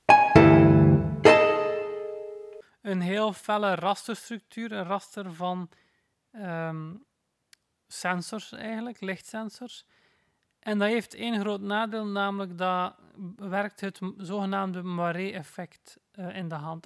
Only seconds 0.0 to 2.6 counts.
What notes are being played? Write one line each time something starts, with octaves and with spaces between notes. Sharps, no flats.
G#5
D2 G2 E3 E4 A4
G#4 A4 D#5 G5 A5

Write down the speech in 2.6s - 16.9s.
een heel felle rasterstructuur, een raster van um, sensors eigenlijk, lichtsensors. En dat heeft één groot nadeel, namelijk dat werkt het zogenaamde Maré-effect uh, in de hand.